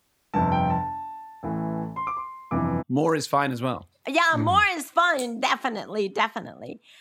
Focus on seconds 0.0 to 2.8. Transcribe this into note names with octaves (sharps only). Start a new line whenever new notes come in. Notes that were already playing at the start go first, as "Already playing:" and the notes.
G1 F2 C3 A5
G5
A5
A1 A2 E3
C6
D6
C6
G1 F2 C3 E3 D6